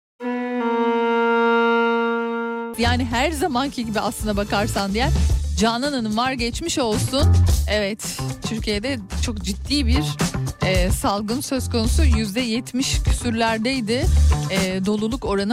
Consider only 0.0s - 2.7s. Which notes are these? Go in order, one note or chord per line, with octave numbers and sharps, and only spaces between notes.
B3
A#3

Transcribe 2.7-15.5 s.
Yani her zamanki gibi aslına bakarsan diye. Canan Hanım var geçmiş olsun. Evet Türkiye'de çok ciddi bir e, salgın söz konusu. Yüzde yetmiş küsürlerdeydi. E, doluluk oranı